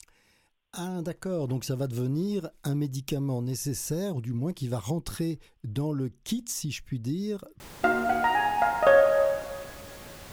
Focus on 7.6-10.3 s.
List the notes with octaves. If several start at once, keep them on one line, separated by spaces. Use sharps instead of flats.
A#3 D#4 F#4 F5
F#5
A#5
G#5
F5
D#5
C#5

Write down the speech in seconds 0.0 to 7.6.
Ah d'accord, donc ça va devenir un médicament nécessaire, ou du moins qui va rentrer dans le kit, si je puis dire,